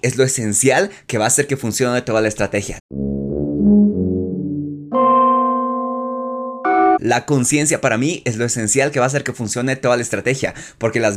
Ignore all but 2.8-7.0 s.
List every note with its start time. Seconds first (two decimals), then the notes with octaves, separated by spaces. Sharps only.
2.91 C#2
3.29 D2
3.59 G#3
3.93 F#2
4.32 D3
4.92 A#3 B3 C5 C6
6.65 E4 G4 F#5 D6 E6 F#6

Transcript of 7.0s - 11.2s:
La conciencia para mí es lo esencial que va a hacer que funcione toda la estrategia. Porque las